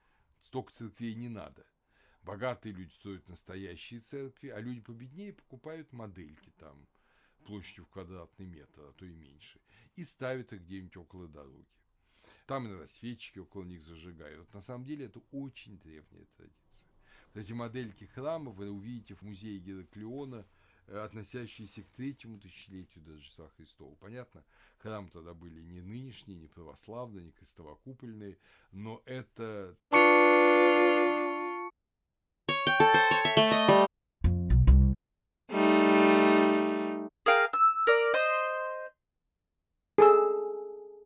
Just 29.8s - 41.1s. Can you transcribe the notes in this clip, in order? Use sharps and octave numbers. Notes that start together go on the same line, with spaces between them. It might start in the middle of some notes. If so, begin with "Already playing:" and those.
D4 F4 B4 A5 C#6 C#7
C#5
G5
A4
C5
C#5
E5
A3
D#5
G3
F2
B1
C2
G3 A3 D#4
G#4 A#4 F5 G5
E6
A#4 D5
C5 D#5 C6
G#4 A4 E6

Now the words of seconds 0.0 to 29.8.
Столько церквей не надо. Богатые люди строят настоящие церкви, а люди победнее покупают модельки там площадью в квадратный метр, а то и меньше, и ставят их где-нибудь около дороги. Там иногда свечки около них зажигают. На самом деле это очень древняя традиция. Вот эти модельки храмов вы увидите в музее Гераклеона– Э, относящиеся к третьему тысячелетию до Рождества Христова. Понятно, храмы тогда были не нынешние, не православные, не крестовокупольные, но это